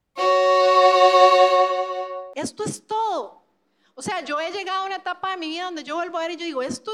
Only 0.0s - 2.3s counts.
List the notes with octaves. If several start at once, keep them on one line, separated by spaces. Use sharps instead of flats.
F#4 C#5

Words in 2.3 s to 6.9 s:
esto es todo. O sea, yo he llegado a una etapa de mi vida donde yo vuelvo a ver y yo digo, esto